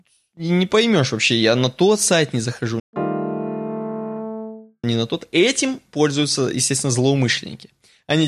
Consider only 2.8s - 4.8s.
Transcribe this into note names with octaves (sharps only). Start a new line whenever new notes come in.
D#3 G3 A3 F4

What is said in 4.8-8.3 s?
не на тот. Этим пользуются, естественно, злоумышленники. Они